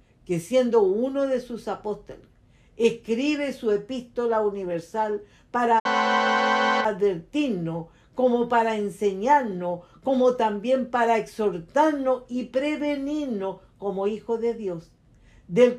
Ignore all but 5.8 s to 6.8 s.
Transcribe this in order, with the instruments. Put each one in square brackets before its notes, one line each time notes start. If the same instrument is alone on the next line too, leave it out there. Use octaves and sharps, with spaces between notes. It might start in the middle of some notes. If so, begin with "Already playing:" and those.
[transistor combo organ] A3 C4 B4 C#5 F#5 G5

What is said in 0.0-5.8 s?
que siendo uno de sus apóstoles, escribe su epístola universal para